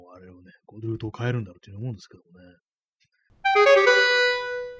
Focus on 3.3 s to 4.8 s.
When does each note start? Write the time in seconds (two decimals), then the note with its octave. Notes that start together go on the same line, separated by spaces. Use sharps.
3.45 G5
3.55 G#4
3.66 C#5
3.76 G4
3.87 B4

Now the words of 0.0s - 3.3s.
あれをね、こうルートを変えるんだろうっていう思うんですけどもね。